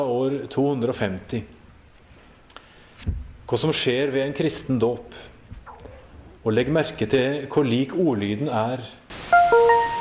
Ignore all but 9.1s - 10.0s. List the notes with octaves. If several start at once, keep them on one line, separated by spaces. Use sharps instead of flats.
F5
A#4
A#5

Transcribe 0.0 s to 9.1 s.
år 250 hva som skjer ved en kristen dåp. Og legg merke til hvor lik ordlyden er